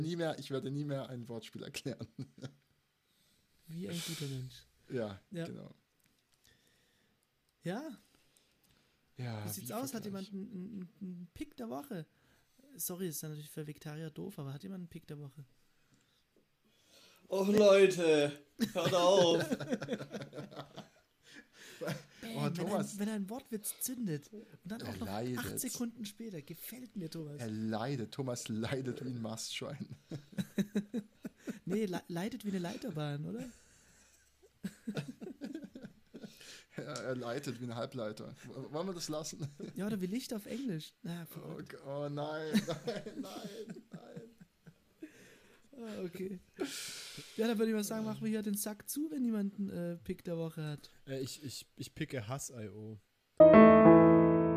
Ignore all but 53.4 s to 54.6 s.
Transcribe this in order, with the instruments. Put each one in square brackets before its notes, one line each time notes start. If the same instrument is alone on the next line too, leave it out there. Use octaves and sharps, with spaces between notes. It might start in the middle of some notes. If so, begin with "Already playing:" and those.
Already playing: [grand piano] E3 D#4 [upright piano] D#5
[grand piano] A3
E3